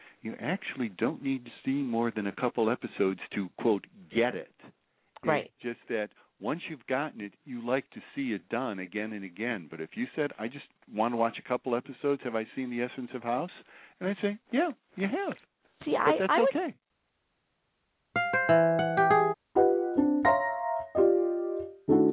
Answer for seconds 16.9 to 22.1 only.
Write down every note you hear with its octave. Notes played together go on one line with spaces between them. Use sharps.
F5
C5
E3
F#5
G4
G#4
F4 G4 B4 D#5 F#5
C4 D4
C#5 E5 F5 A#5 C6 A#6
F4 G4 D5 D#5
D#3 A3 D4 E4 F#4